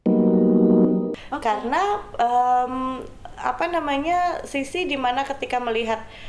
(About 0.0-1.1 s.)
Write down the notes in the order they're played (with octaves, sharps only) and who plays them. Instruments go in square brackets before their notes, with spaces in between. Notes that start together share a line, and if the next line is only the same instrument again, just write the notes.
[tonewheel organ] F#3 G3 A#3 B3 D#4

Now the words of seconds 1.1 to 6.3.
Oke. karena em, apa namanya sisi di mana ketika melihat